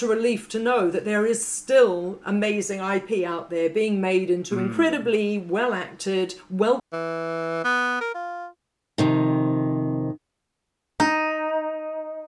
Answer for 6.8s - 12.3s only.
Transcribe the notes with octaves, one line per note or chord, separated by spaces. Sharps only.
E3
B3
A#4
F4
F2 C3 D#3
D#4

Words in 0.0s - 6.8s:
a relief to know that there is still amazing IP out there being made into incredibly well acted, well